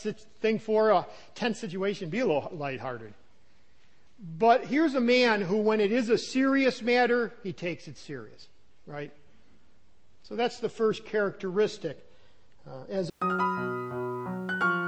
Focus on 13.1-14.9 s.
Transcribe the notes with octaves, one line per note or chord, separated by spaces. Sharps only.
F#3 D#6
F6
B5 D#6
B2
B2
F#3
F#6
F3 C#6 F6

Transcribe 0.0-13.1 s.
thing for a tense situation be a little light-hearted. But here's a man who, when it is a serious matter, he takes it serious, right? So that's the first characteristic uh, as